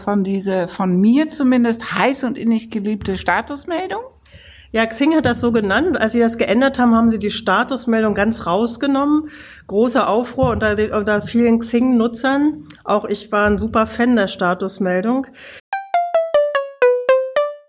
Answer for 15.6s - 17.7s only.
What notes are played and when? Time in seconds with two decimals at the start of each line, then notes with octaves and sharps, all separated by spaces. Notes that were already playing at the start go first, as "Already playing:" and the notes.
15.73 G5
15.94 F5
16.14 E5
16.34 D5
16.55 C#5
16.82 B4
17.09 C5
17.36 D5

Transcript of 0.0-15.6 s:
von diese, von mir zumindest heiß und innig geliebte Statusmeldung? Ja, Xing hat das so genannt. Als sie das geändert haben, haben sie die Statusmeldung ganz rausgenommen. Großer Aufruhr unter, unter vielen Xing-Nutzern. Auch ich war ein super Fan der Statusmeldung.